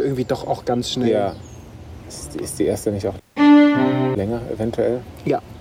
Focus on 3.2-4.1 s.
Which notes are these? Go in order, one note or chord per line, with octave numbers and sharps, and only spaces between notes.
D4
C3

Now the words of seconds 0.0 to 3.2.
irgendwie doch auch ganz schnell. Ja. Ist die, ist die erste nicht auch